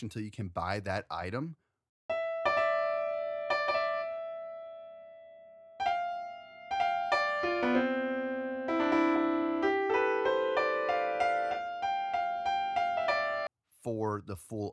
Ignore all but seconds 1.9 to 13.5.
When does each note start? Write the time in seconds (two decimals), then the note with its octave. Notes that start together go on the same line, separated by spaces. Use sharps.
2.10 E5
2.45 D5
2.57 E5
3.50 D5
3.68 D5
3.74 E5
5.80 G5
5.86 F5
6.71 G5
6.80 F5
7.12 D5
7.43 F4
7.63 B3
7.75 C4
8.68 E4
8.80 D4
8.92 E4
9.15 E4
9.62 G4
9.89 A4
9.94 B4
10.25 C5
10.57 D5
10.89 F5
11.20 F5
11.51 F5
11.82 G5
12.13 F5
12.46 G5
12.76 F5
12.97 E5
13.08 D5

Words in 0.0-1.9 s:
until you can buy that item